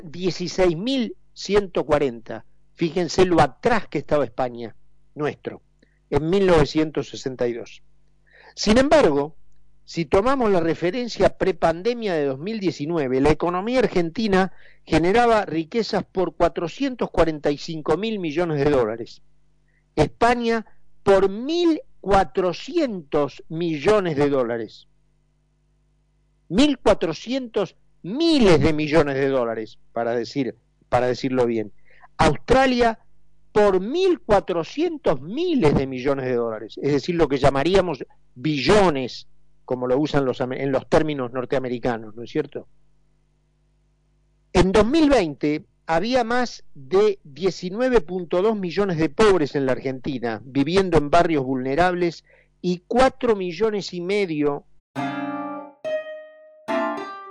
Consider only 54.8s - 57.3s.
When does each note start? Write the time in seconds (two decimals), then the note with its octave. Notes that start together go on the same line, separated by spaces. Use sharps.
54.96 C#3 G3 C#4 D4 F5
55.84 D#5
56.68 A#3 C4 D4 F4 E5 G#5
56.97 G4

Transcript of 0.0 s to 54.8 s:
16.140. Fíjense lo atrás que estaba España, nuestro, en 1962. Sin embargo, si tomamos la referencia prepandemia de 2019, la economía argentina generaba riquezas por 445 mil millones de dólares. España por 1.400 millones de dólares. 1.400 miles de millones de dólares, para, decir, para decirlo bien. Australia por 1.400 miles de millones de dólares, es decir, lo que llamaríamos billones como lo usan en los términos norteamericanos, ¿no es cierto? En 2020 había más de 19.2 millones de pobres en la Argentina, viviendo en barrios vulnerables, y 4 millones y medio